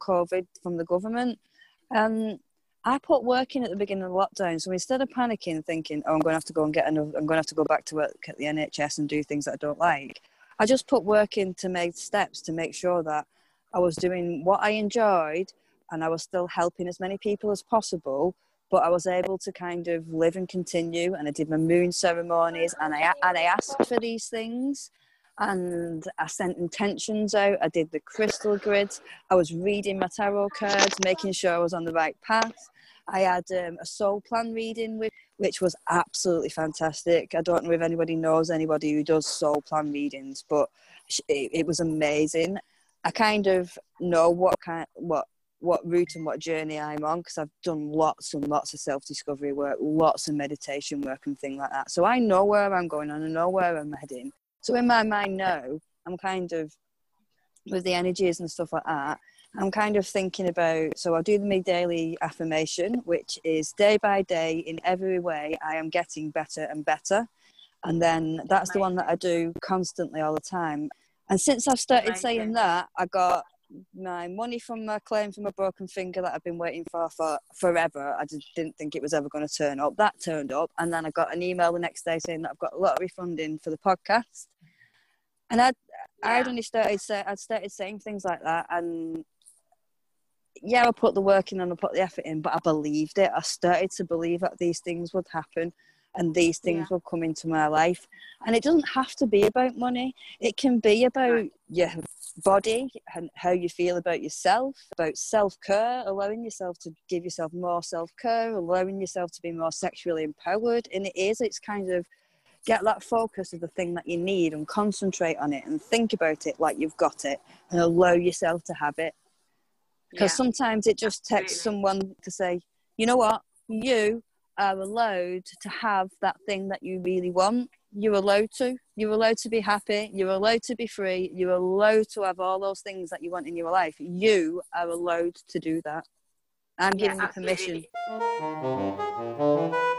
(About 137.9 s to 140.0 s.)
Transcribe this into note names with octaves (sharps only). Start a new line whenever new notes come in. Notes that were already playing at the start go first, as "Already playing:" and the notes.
F5
A3
A#4
D#3
C3
G2
G#4
A#2
D3
E3
B4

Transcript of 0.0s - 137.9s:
COVID from the government. Um, I put work in at the beginning of the lockdown. So instead of panicking, thinking, "Oh, I'm going to have to go and get another," I'm going to have to go back to work at the NHS and do things that I don't like. I just put work in to make steps to make sure that I was doing what I enjoyed and I was still helping as many people as possible but I was able to kind of live and continue. And I did my moon ceremonies, and I and I asked for these things, and I sent intentions out. I did the crystal grids. I was reading my tarot cards, making sure I was on the right path. I had um, a soul plan reading with, which was absolutely fantastic. I don't know if anybody knows anybody who does soul plan readings, but it, it was amazing. I kind of know what kind what what route and what journey I'm on because I've done lots and lots of self discovery work, lots of meditation work and things like that. So I know where I'm going and I know where I'm heading. So in my mind now, I'm kind of with the energies and stuff like that. I'm kind of thinking about so I'll do the mid daily affirmation, which is day by day in every way I am getting better and better. And then that's the one that I do constantly all the time. And since I've started saying that, I got my money from my claim from a broken finger that I've been waiting for for forever. I just didn't think it was ever going to turn up. That turned up, and then I got an email the next day saying that I've got a lot of refunding for the podcast. And uh, I'd yeah. I'd only started say I'd started saying things like that, and yeah, I put the work in and I put the effort in, but I believed it. I started to believe that these things would happen and these things yeah. will come into my life. And it doesn't have to be about money, it can be about right. your body and how you feel about yourself, about self care, allowing yourself to give yourself more self care, allowing yourself to be more sexually empowered. And it is, it's kind of get that focus of the thing that you need and concentrate on it and think about it like you've got it and allow yourself to have it. Because yeah. sometimes it just takes someone to say, you know what, you are allowed to have that thing that you really want. You're allowed to. You're allowed to be happy. You're allowed to be free. You're allowed to have all those things that you want in your life. You are allowed to do that. I'm yeah, giving you permission.